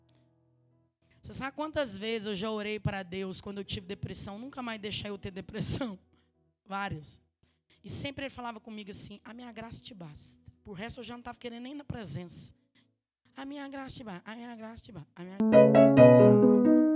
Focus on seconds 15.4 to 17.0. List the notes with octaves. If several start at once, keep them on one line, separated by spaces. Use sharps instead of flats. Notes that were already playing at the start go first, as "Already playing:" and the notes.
Already playing: A3
C#3 B4 D#5
C#4 C#5 E5
B2 B4 D#5
G#3
B3
D#4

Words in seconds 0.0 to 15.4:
Você sabe quantas vezes eu já orei para Deus quando eu tive depressão? Nunca mais deixei eu ter depressão. Vários. E sempre ele falava comigo assim: a minha graça te basta. Por resto eu já não estava querendo nem na presença. A minha graça te a minha graça te a minha